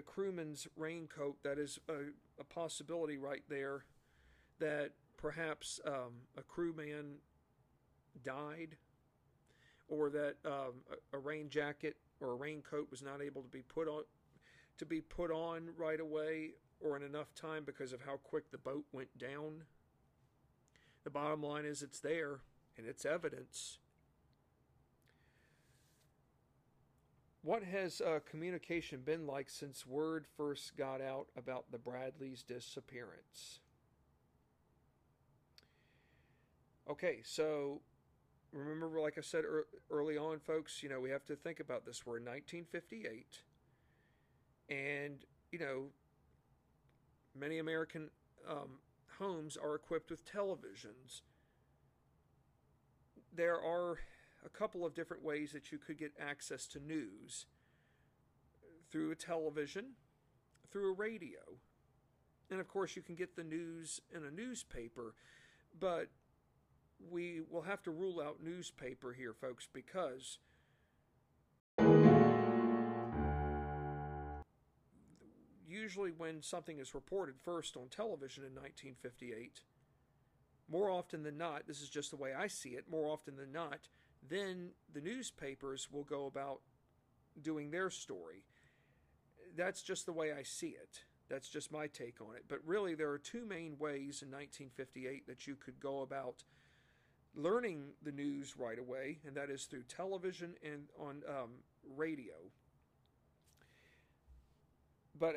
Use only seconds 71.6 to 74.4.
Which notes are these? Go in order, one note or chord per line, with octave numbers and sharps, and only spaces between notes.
D#3 E3 G#3 A#3 G#4 B4
A#2 G#3 A3 F4 F#4
D2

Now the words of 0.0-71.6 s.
crewman's raincoat, that is a, a possibility right there that perhaps um, a crewman died or that um, a, a, rain jacket or a raincoat was not able to be put on to be put on right away or in enough time because of how quick the boat went down. The bottom line is it's there and it's evidence. What has uh, communication been like since word first got out about the Bradleys' disappearance? Okay, so remember, like I said early on, folks, you know, we have to think about this. We're in 1958, and, you know, many American um, homes are equipped with televisions. There are a couple of different ways that you could get access to news through a television, through a radio. And of course, you can get the news in a newspaper, but we will have to rule out newspaper here, folks, because